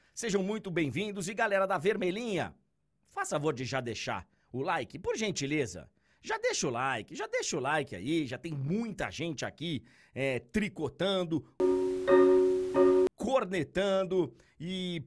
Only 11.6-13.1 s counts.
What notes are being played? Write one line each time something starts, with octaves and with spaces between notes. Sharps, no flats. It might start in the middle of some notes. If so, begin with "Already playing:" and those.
Already playing: C#4 F#4 C#5
C#4 F#4 C#5
C#4 F#4 C#5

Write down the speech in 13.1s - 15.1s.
cornetando e